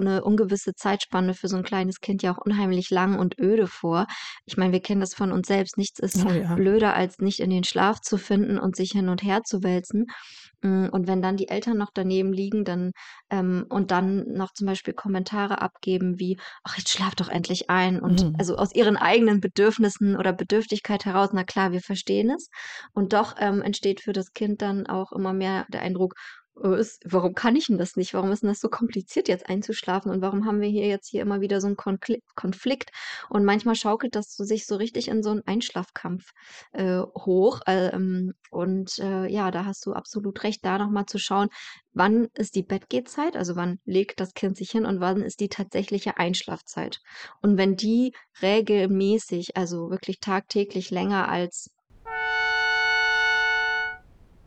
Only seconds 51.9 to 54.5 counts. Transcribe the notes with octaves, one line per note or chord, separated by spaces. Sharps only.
A4 F#5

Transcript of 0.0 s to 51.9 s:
eine ungewisse Zeitspanne für so ein kleines Kind ja auch unheimlich lang und öde vor. Ich meine, wir kennen das von uns selbst. Nichts ist oh ja. blöder, als nicht in den Schlaf zu finden und sich hin und her zu wälzen. Mm, und wenn dann die Eltern noch daneben liegen, dann ähm, und dann noch zum Beispiel Kommentare abgeben wie, ach, jetzt schlaf doch endlich ein. Und mhm. also aus ihren eigenen Bedürfnissen oder Bedürftigkeit heraus, na klar, wir verstehen es. Und doch ähm, entsteht für das Kind dann auch immer mehr der Eindruck, ist, warum kann ich denn das nicht? Warum ist denn das so kompliziert, jetzt einzuschlafen? Und warum haben wir hier jetzt hier immer wieder so einen Konflikt? Und manchmal schaukelt das so, sich so richtig in so einen Einschlafkampf äh, hoch. Ähm, und äh, ja, da hast du absolut recht, da nochmal zu schauen, wann ist die Bettgehzeit, also wann legt das Kind sich hin und wann ist die tatsächliche Einschlafzeit. Und wenn die regelmäßig, also wirklich tagtäglich länger als,